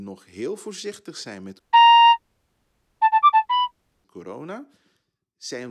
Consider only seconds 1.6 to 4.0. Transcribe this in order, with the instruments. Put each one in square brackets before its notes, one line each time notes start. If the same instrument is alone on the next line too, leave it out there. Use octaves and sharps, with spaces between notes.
[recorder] A#5
A5
A5
D6
A5
B5